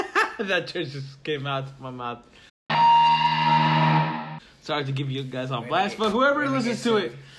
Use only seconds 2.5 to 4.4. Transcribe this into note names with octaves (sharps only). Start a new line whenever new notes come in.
D#2 A#5